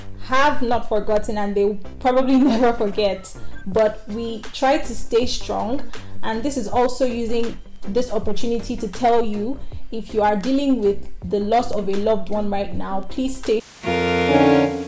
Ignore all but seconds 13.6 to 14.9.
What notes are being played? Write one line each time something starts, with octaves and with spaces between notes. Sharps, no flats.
F2 F4 A#4
D3 C#4 D#4